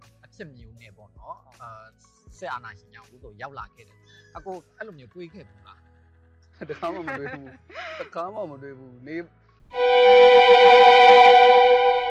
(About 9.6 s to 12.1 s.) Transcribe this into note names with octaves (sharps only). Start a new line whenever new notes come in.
B4 F#5 G5